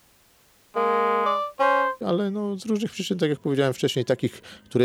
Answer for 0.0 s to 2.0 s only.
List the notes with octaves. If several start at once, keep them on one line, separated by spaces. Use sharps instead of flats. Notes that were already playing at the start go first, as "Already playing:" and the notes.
G#3 A#3
D5
C#4 C5